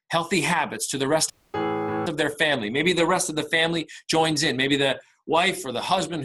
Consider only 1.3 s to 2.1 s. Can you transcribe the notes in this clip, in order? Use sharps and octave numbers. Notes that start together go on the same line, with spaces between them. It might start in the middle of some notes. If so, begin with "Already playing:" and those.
A2 E3 G#4
A2 E3